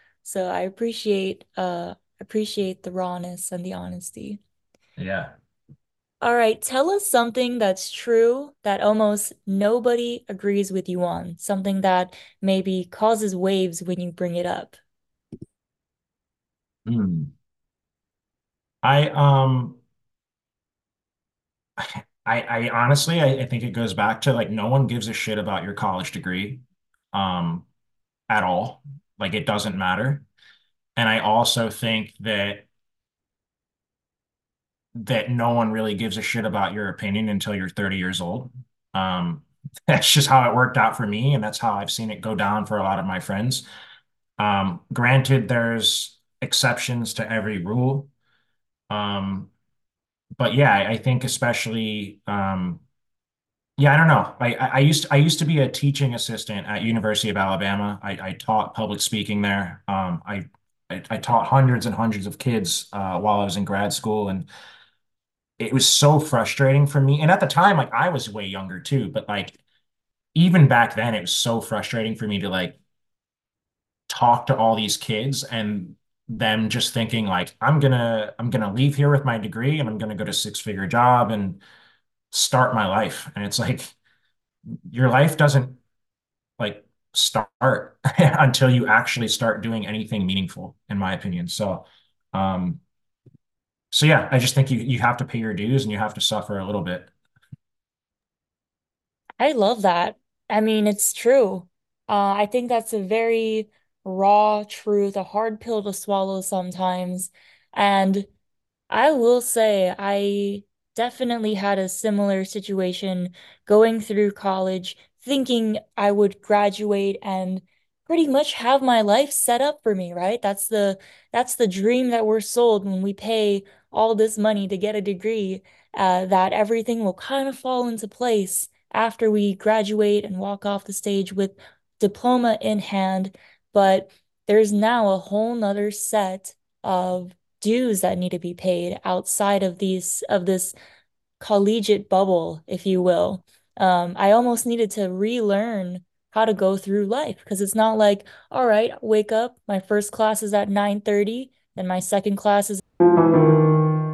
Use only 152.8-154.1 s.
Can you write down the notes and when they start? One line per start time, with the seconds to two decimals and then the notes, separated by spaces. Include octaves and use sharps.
153.00 F3
153.17 E3
153.34 D#3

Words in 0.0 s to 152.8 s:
So I appreciate uh appreciate the rawness and the honesty. Yeah. All right, tell us something that's true that almost nobody agrees with you on, something that maybe causes waves when you bring it up. Hmm. I um I I honestly I, I think it goes back to like no one gives a shit about your college degree um at all. Like it doesn't matter. And I also think that that no one really gives a shit about your opinion until you're 30 years old. Um that's just how it worked out for me and that's how I've seen it go down for a lot of my friends. Um granted there's exceptions to every rule. Um but yeah, I, think especially um Yeah, I don't know. I, I I used to, I used to be a teaching assistant at University of Alabama. I, I taught public speaking there. Um, I, I I taught hundreds and hundreds of kids uh, while I was in grad school, and it was so frustrating for me. And at the time, like I was way younger too, but like even back then, it was so frustrating for me to like talk to all these kids and them just thinking like I'm gonna I'm gonna leave here with my degree and I'm gonna go to six figure job and start my life. And it's like your life doesn't like start until you actually start doing anything meaningful, in my opinion. So, um, so yeah, I just think you you have to pay your dues and you have to suffer a little bit. I love that. I mean, it's true. Uh, I think that's a very raw truth, a hard pill to swallow sometimes. And I will say I definitely had a similar situation going through college, thinking I would graduate and pretty much have my life set up for me, right? That's the that's the dream that we're sold when we pay all this money to get a degree, uh, that everything will kind of fall into place after we graduate and walk off the stage with diploma in hand. But there's now a whole nother set of dues that need to be paid outside of these of this collegiate bubble, if you will. Um, I almost needed to relearn how to go through life because it's not like, all right, wake up, my first class is at 9:30, then my second class is